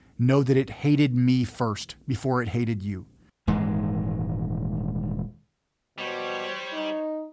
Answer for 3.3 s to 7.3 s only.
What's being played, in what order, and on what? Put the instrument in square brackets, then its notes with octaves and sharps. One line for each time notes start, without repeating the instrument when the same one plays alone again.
[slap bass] D#1 G#2 E3 G#3
[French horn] B2 [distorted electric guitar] G3 [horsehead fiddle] C5 C#5
[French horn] D#4